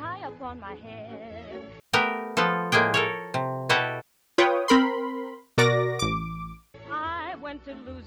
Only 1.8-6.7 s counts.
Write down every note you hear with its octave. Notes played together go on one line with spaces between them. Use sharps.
A3 B3 G4 A#4 G5
F3 B3 F4 A4
A2 G#3 A#3 G#4 G5
A4 A#4 C#5
C3
B2 E4 F#4 G4 A4 F#5
F4 B4 C#5 G5 D#6
C4 A#4 B5 C6
B2 F#4 A#4 D5 D6 A#6
A1 D6